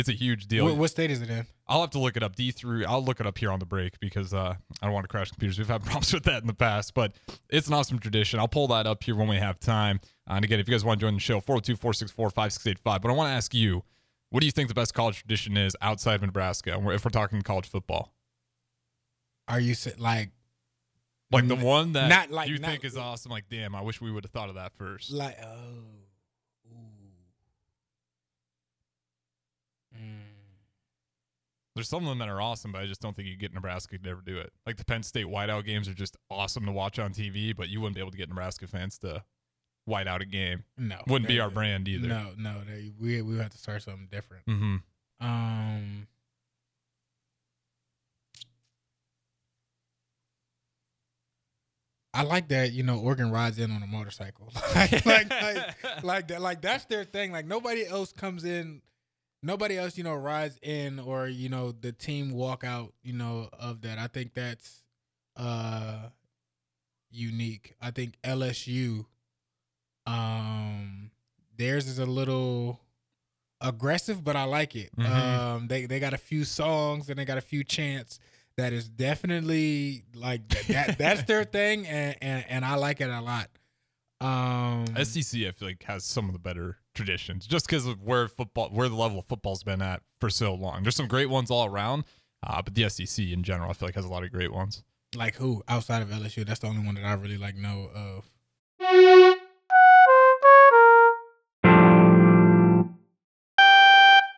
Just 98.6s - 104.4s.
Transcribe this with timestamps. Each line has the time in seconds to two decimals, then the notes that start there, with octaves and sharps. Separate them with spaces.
98.79 F#4
99.72 F#5
100.08 C5
100.43 C#5
100.72 A#4
101.64 A2 F3 G3 D4 F4 A4
103.58 G5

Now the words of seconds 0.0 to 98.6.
It's a huge deal. what, what state is it in I'll have to look it up. D three. I'll look it up here on the break because uh, I don't want to crash computers. We've had problems with that in the past, but it's an awesome tradition. I'll pull that up here when we have time. Uh, and again, if you guys want to join the show, 402 464 5685. But I want to ask you, what do you think the best college tradition is outside of Nebraska? If we're talking college football, are you like like the one that Not like- you not- think is awesome. Like, damn, I wish we would have thought of that first. like oh ooh. Mm. There's some of them that are awesome, but I just don't think you get Nebraska to ever do it. Like the Penn State whiteout games are just awesome to watch on TV, but you wouldn't be able to get Nebraska fans to white out a game. no Wouldn't be our brand either. no no they, we we have to start something different Mm-hmm. um I like that, you know, Oregon rides in on a motorcycle. like, like, like, like that, like that's their thing. Like nobody else comes in nobody else, you know, rides in or you know the team walk out, you know, of that. I think that's uh unique. I think LSU, um, theirs is a little aggressive, but I like it. Mhm. Um, they they got a few songs and they got a few chants that is definitely like that. that that's their thing, and, and and I like it a lot. Um, SEC, I feel like has some of the better traditions, just because of where football, where the level of football's been at for so long. There's some great ones all around, uh, but the SEC in general, I feel like has a lot of great ones. like who outside of LSU? That's the only one that I really like know of.